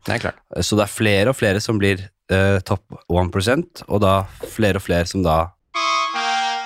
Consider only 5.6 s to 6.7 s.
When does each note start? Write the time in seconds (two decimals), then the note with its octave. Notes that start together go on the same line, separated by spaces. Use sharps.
5.75 E4 C6 C#6 D#6
6.14 A#3 G5